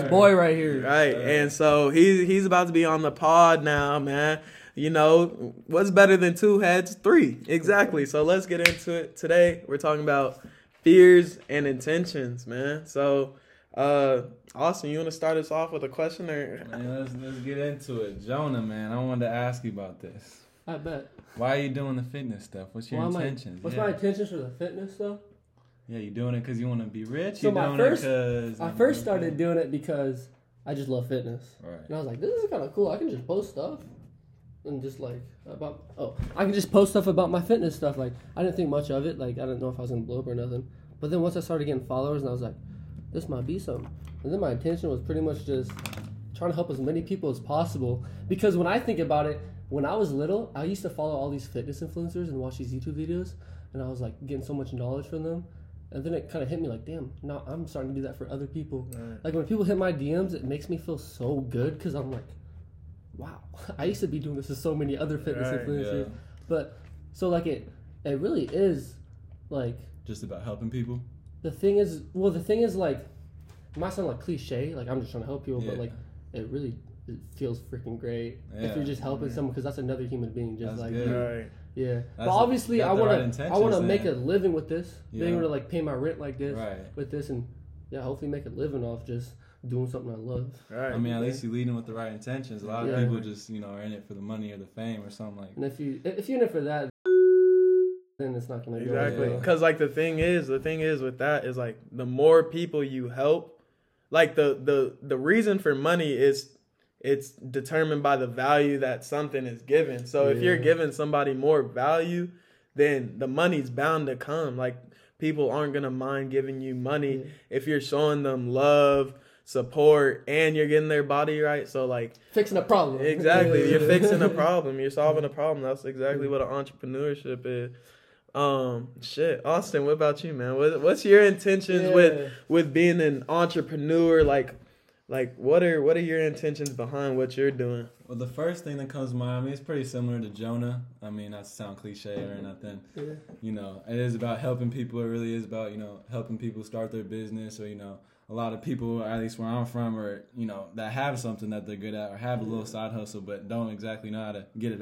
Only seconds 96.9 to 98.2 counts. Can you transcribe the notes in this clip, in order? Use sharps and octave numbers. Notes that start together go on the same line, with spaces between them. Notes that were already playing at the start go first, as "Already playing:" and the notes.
F#4